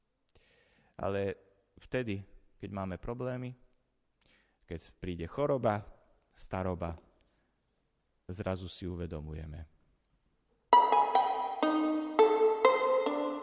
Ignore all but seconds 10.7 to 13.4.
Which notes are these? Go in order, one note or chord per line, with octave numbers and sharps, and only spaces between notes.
B5
G#5
G5
D#4
A4
C5
D4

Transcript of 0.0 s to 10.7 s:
Ale vtedy, keď máme problémy, keď príde choroba, staroba, zrazu si uvedomujeme,